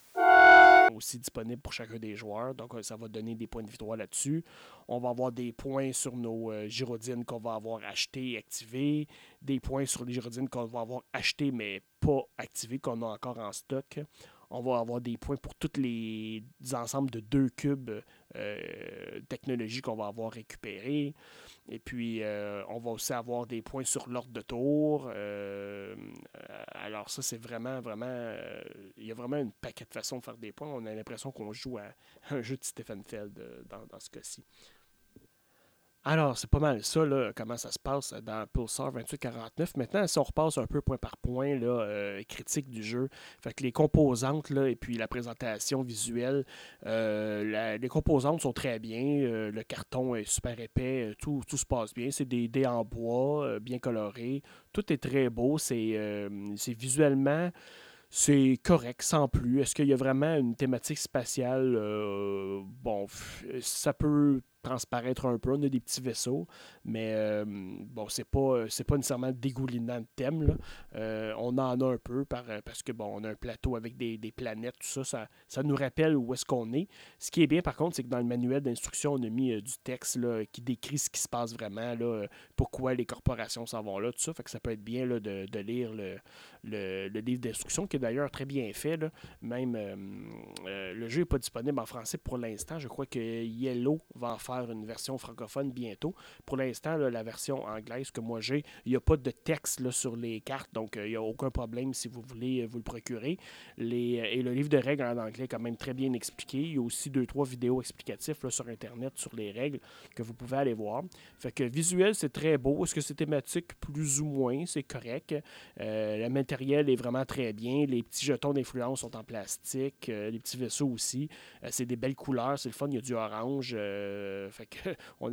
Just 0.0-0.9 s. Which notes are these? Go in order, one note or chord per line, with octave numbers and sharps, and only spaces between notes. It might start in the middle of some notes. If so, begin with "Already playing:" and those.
E4 F#4 A4 F5 F#5